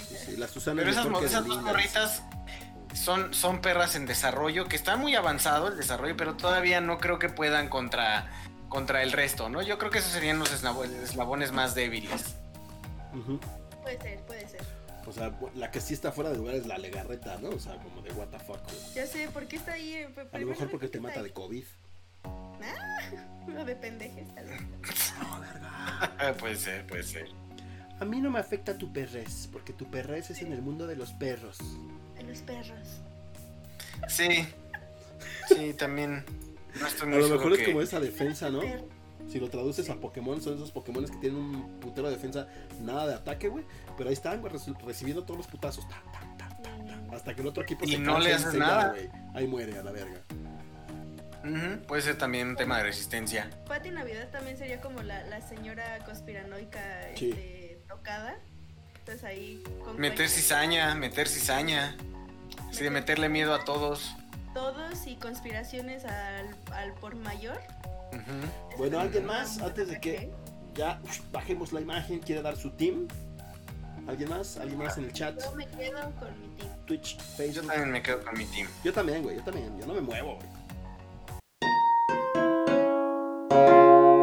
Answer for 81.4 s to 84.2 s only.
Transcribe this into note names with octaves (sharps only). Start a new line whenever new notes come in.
A#5
C5
E4
C#4
C#3
F4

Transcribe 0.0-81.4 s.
Sí, la Susana Pero es esas, esas dos morritas son, son perras en desarrollo, que está muy avanzado el desarrollo, pero todavía no creo que puedan contra, contra el resto, ¿no? Yo creo que esos serían los eslabo- eslabones más débiles. Puede ser, puede ser. O sea, la que sí está fuera de lugar es la legarreta, ¿no? O sea, como de what the fuck. güey. Ya sé, ¿por qué está ahí? A lo mejor porque ¿por te mata de COVID. Ahí? Lo de pendejes, tal vez. puede ser, puede ser. A mí no me afecta tu perrez, porque tu perrez es en el mundo de los perros. De los perros. Sí, sí, también. No estoy A lo mejor es que- como esa defensa, ¿no? Si lo traduces a Pokémon, son esos Pokémon que tienen un putero de defensa, nada de ataque, güey. Pero ahí están, güey, reci- recibiendo todos los putazos. ta, ta, ta, ta, Mm, hasta que el otro equipo Y se no le y haces nada. güey. Ahí muere a la verga. Puede ser también un tema de resistencia. Pati Navidad también sería como la, la señora conspiranoica Sí. este, tocada. Entonces ahí. con Meter cizaña, meter cizaña. Sí, de meterle miedo a todos. Todos y conspiraciones al, al por mayor. Bueno, Eso ¿alguien más? Antes de que-. Ya, uf, bajemos la imagen. ¿Quiere dar su team? ¿Alguien más? ¿Alguien más en el chat? Yo me quedo con mi team. Twitch, Yo Facebook. también me quedo con mi team. Yo también, güey, yo también. Yo no me muevo, güey.